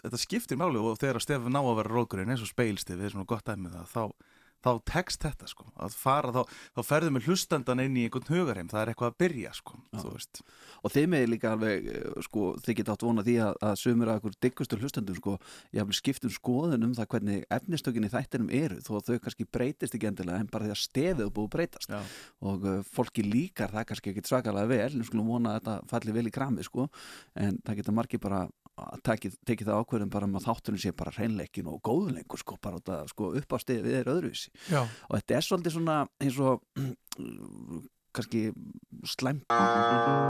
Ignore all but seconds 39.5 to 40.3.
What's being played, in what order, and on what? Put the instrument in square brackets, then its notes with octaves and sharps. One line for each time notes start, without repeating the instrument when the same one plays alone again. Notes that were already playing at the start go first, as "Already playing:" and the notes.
Already playing: [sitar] A#2
[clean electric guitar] G2
G#2
B2
C#3